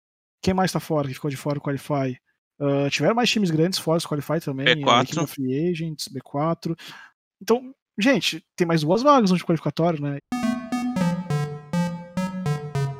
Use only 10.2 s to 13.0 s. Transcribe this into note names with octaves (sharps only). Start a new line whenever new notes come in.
B3
A3
B3
F#3
F3
D3
F3
F#3
D3
C#3